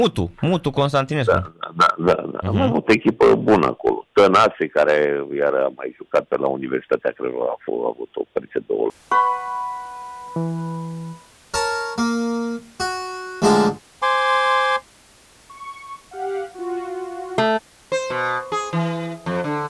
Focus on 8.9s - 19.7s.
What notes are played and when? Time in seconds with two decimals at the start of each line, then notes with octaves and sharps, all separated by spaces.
9.11 B4 F#5 B5 C#6
10.36 E3
11.54 A#4 C#5 A5 A#5
11.98 A#3
12.80 F#4
13.42 A1 D3 F3 G#3 A5 A#5
14.02 C5 G#5 C6 D6
15.50 C#6
16.11 G4 F5 F#5
16.54 F4 F#4
17.38 A3
17.92 C5
18.10 B2
18.52 G#4
18.73 E3
19.26 F2
19.44 D3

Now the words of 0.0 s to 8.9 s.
Mutu, Mutu Constantinescu. Da, da, da, da. Am Mhm. avut echipă bună acolo. Tănase, care iar a mai jucat pe la Universitatea Craiova, a, fost, a avut o părinte două